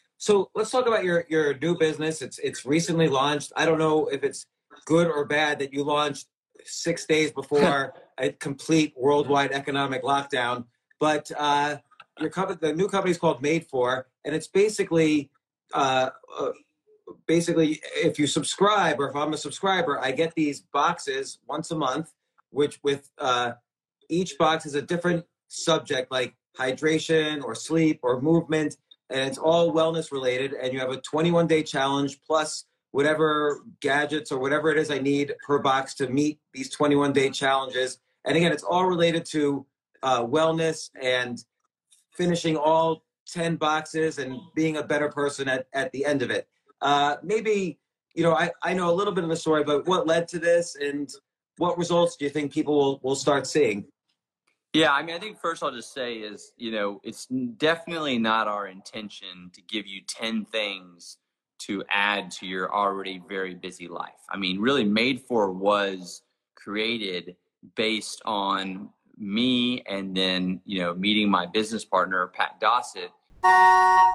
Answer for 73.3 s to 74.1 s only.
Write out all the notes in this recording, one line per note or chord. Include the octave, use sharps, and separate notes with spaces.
F#4 A#5